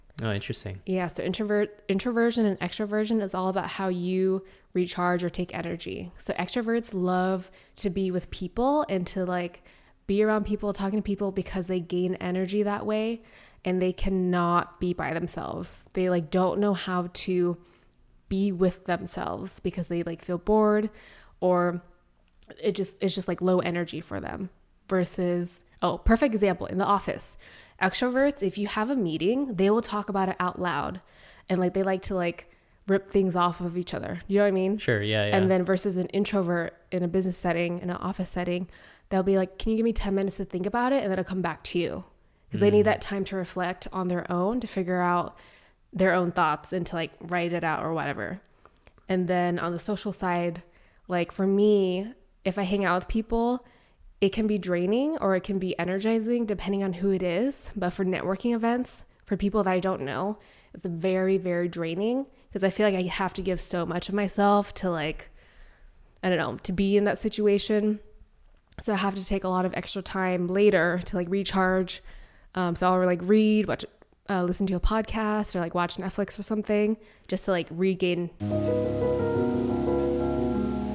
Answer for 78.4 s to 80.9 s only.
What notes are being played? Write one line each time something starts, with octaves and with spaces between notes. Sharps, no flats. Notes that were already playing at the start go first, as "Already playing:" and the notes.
Already playing: G#2
C#2 D#5
B3 B4
C#2 B4
C#2 B4
C#2 A#4
B2
C#2
C#2
C#2 B4
B3
C#2
B2
G#3